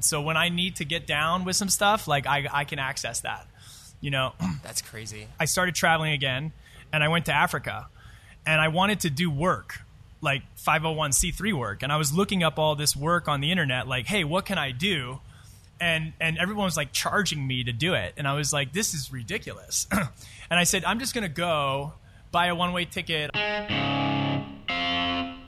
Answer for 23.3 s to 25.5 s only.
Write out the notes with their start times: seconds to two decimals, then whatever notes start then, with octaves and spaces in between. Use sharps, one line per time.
23.35 G#3
23.70 G#2 C#3
24.69 C4 F5